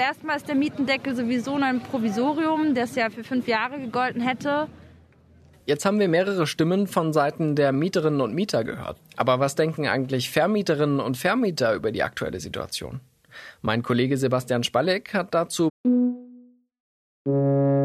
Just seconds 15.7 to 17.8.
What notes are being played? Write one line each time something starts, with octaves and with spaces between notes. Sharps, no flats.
B3
C#3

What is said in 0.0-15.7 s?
erstmal ist der Mietendeckel sowieso ein Provisorium, das ja für fünf Jahre gegolten hätte. Jetzt haben wir mehrere Stimmen von Seiten der Mieterinnen und Mieter gehört. Aber was denken eigentlich Vermieterinnen und Vermieter über die aktuelle Situation? Mein Kollege Sebastian Spalleck hat dazu